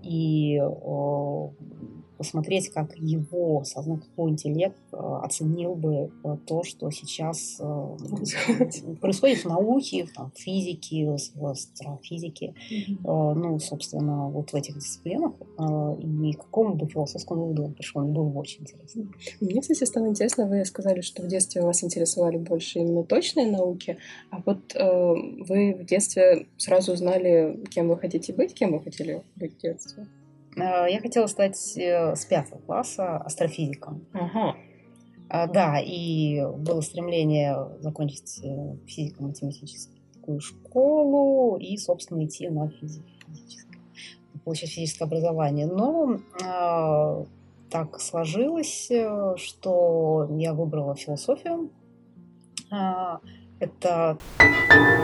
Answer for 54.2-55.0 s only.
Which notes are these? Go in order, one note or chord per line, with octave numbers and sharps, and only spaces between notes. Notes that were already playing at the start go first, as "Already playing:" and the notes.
B6
A6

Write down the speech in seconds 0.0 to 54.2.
и посмотреть, как его сознательный интеллект э, оценил бы э, то, что сейчас э, происходит. в науке, в физике, в астрофизике, ну, собственно, вот в этих дисциплинах, и к какому бы философскому выводу он пришел, мне было бы очень интересно. Мне, кстати, стало интересно, вы сказали, что в детстве вас интересовали больше именно точные науки, а вот вы в детстве сразу знали, кем вы хотите быть, кем вы хотели быть в детстве? Э, я хотела стать э, с пятого класса астрофизиком. Ага. Да, и было стремление закончить э, физико-математическую школу и, собственно, идти на физическое, получить физическое образование. Но э, так сложилось, что я выбрала философию. Это